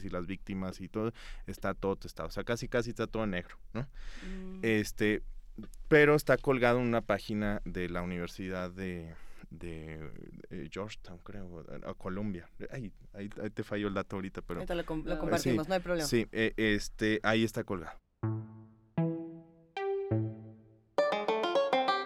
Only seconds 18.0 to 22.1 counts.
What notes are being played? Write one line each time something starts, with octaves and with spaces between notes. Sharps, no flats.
A2
E3
G4
A2
D5
G#3
A3
F4
C#5
C4
G4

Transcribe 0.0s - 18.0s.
y las víctimas y todo, está todo testado, o sea, casi casi está todo negro, ¿no? Este, pero está colgado en una página de la Universidad de, de, eh, Georgetown, creo, a Columbia. Ahí, ahí, ahí te falló el dato ahorita, pero... Ahorita lo com- lo Ah, compartimos, sí, no hay problema. Sí, eh, este, ahí está colgado.